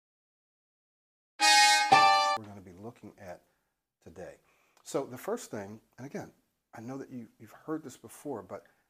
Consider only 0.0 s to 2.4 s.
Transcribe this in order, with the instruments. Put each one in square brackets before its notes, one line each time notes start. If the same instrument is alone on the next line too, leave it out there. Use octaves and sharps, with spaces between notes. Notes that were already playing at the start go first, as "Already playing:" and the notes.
[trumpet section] D#4 [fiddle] G#5
[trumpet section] D5 [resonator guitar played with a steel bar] G5 A5 [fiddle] D6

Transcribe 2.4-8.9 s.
we're going to be looking at today. So the first thing, and again, I know that you, you've heard this before, but